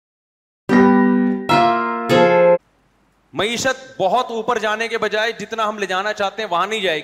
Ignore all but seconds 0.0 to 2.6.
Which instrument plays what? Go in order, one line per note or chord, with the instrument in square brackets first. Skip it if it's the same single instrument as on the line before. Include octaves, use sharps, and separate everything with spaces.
[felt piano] G3 B3 A#6 [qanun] G4
[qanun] A#3 F4 E5 [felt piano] F5 A#5 E6
[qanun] F3 G#4 A4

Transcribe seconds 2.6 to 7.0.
معیشت بہت اوپر جانے کے بجائے جتنا ہم لے جانا چاہتے ہیں وہاں نہیں جائے